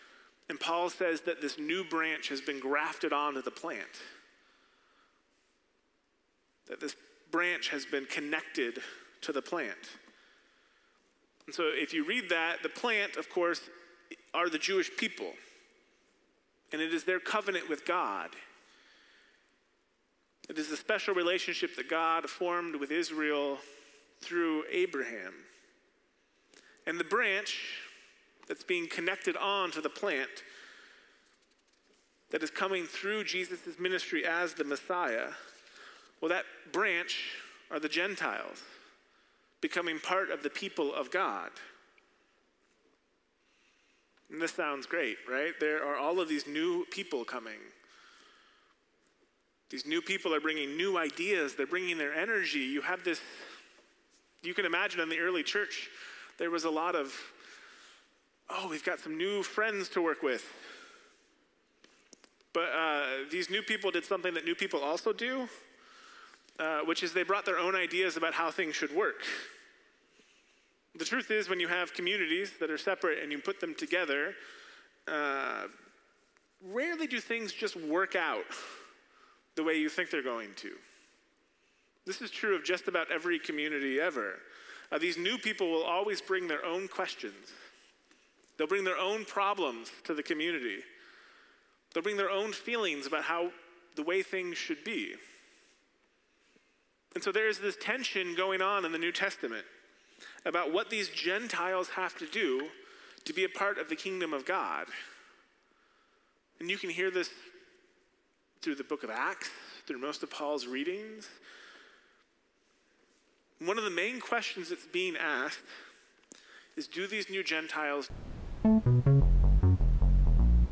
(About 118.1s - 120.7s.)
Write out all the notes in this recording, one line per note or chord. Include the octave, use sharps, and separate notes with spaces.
A3
B2
C#3
F1
G1
F#2
E1
F#1
E1
A#1